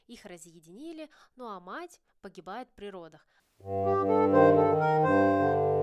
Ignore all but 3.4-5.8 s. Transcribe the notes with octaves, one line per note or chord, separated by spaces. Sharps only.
G2
G4
G2
A4
D#3 C5
A4
D#3
A#4
G2 C5
D3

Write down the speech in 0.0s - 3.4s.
Их разъединили, ну а мать погибает при родах.